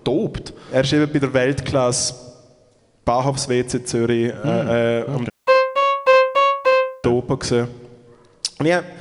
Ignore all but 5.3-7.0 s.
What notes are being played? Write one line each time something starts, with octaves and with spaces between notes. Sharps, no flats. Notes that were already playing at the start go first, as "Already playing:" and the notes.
C5
C#5
C5
C#5
C5